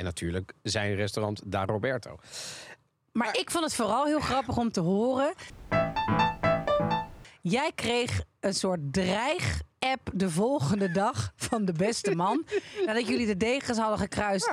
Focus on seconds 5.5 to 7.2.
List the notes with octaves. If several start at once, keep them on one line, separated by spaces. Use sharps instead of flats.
A1 E5
A5
A2 E3
A5
A1 E5
D5
A2 E3
A5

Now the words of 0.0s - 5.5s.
En natuurlijk zijn restaurant Da Roberto. Maar ik vond het vooral heel grappig om te horen.